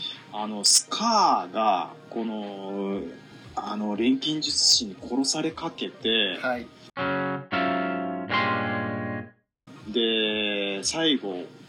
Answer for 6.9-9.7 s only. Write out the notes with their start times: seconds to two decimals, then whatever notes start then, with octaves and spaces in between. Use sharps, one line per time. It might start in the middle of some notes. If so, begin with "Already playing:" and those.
6.97 C#3 F#3 C#4
7.52 G#2 F#3 C#4 F4 E5 F5
8.30 G2 A#2 G#3 C#4 G4 C6